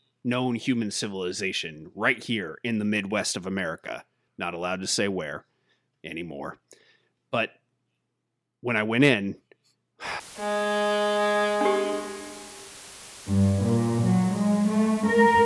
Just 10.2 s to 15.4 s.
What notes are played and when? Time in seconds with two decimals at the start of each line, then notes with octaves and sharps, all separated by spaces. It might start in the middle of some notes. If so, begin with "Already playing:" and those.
10.38 G#3
11.61 D4 G4
13.27 G2
13.63 A#2
14.02 F#3
14.33 G#3
14.67 A3
15.08 A#4